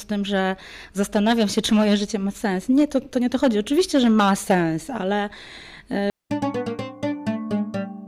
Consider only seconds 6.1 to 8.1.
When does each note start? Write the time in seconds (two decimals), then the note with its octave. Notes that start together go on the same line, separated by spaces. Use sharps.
6.31 D4
6.42 C#4
6.54 B3
6.66 A#3
6.79 C4
7.03 D4
7.27 A3
7.51 G#3
7.74 G3